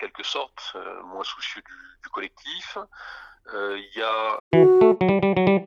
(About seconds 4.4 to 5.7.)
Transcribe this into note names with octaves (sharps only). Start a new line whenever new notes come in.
E3 F#4
A3
F#3
G3
G3
F#3
G3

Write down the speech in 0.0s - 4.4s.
quelque sorte, euh, moins soucieux du, collectif. Euh, il y a